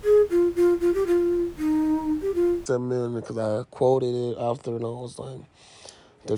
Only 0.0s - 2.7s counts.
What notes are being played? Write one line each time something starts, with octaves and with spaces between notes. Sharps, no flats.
G#4
F4
F4
F4
G4
F4
D#4
G4
F4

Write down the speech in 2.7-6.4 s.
segment because I quoted it after and I was like, the